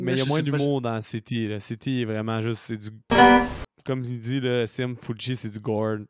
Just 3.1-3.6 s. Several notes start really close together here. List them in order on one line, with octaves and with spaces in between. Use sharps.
A#3 G3 B3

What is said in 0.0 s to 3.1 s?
mais il y a moins pas si- d'humour dans City. Là. City est vraiment juste, c'est du,